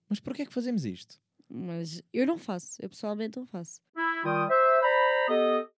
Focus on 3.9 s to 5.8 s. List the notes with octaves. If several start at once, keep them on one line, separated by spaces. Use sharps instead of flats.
E4
D#3 G3 F4 G5 D#6
C5 E5
C5 D5 A#5 B5
B3 G4 A4 D#5